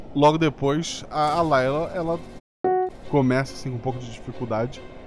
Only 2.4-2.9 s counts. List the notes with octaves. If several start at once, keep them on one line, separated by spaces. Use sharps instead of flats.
F#4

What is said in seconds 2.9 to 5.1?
começa assim com um pouco de dificuldade